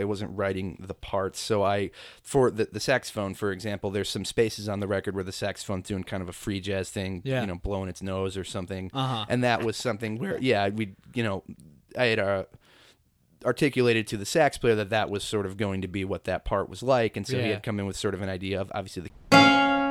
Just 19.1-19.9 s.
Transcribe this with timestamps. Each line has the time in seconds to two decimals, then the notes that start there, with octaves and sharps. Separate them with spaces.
19.32 C#4 F5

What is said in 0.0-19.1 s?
I wasn't writing the parts. So I for the the saxophone, for example, there's some spaces on the record where the saxophone's doing kind of a free jazz thing, Yeah. you know, blowing its nose or something, Uh-huh. and that was something where yeah we you know I had a articulated to the sax player that that was sort of going to be what that part was like and so he had come in with sort of an idea of obviously the